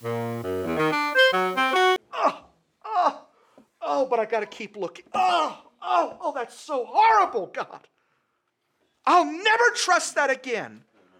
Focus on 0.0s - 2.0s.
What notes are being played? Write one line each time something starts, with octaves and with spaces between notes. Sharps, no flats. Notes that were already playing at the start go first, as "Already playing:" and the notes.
A#2
F#2
E2
D#3
D4
C5
F#3
C4
F#4